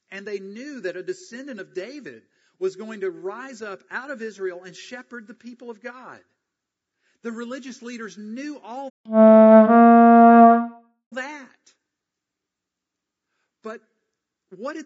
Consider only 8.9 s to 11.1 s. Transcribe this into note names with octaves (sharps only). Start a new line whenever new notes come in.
A3
A#3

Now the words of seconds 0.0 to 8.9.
and they knew that a descendant of David was going to rise up out of Israel and shepherd the people of God. The religious leaders knew all